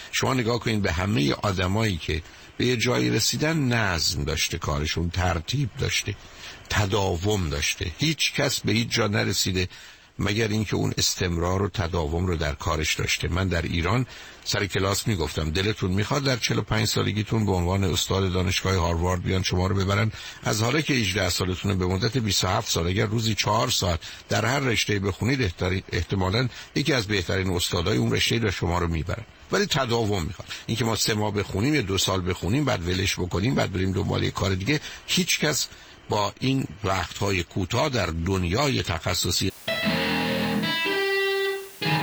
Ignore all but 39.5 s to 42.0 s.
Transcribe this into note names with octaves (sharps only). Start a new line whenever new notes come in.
E5
E2 G#3
E4
G4
D#3 G#4